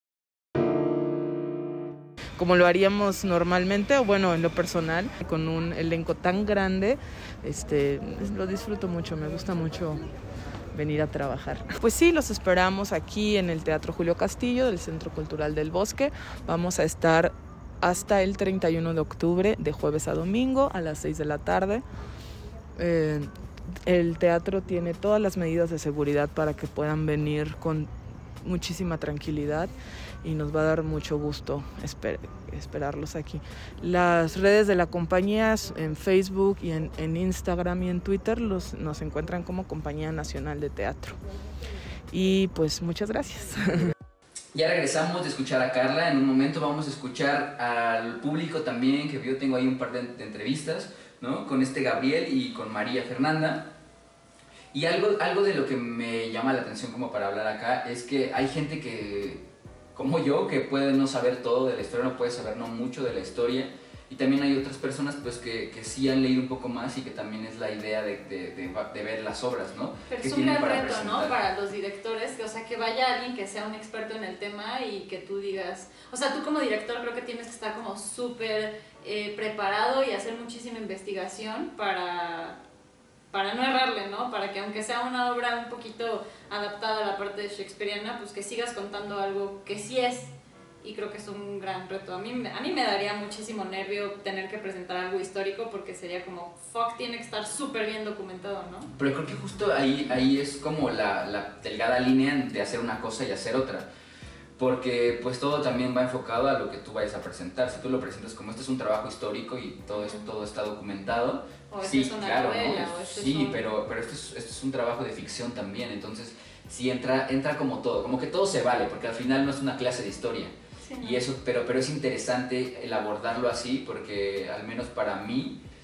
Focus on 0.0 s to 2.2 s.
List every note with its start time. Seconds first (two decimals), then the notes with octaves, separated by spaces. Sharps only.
0.55 D3 F3 A#3 D#4 E4